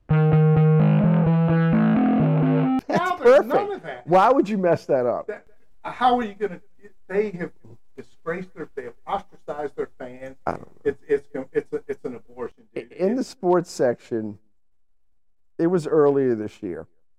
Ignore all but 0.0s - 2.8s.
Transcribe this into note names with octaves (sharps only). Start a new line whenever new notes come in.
D#3
D#3
D#3
G#3
E3
E3
E3
A3
C4
D#3
C4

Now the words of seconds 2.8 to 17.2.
Now That's there's perfect. none of that. Why would you mess that up? that. Uh, how are you going to? They have disgraced their, they have ostracized their fans. I don't know. It's it's it's a, it's an abortion. Dude. In the sports section, it was earlier this year.